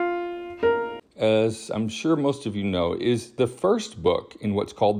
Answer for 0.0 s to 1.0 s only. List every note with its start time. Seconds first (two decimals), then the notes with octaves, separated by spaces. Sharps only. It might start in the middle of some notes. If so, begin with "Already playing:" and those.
Already playing: F4
0.63 A#4